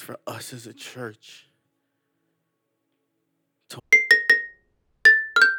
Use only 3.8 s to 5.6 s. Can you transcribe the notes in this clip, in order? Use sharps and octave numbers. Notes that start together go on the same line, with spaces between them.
C7
A#6
A#6
A6
F6
G6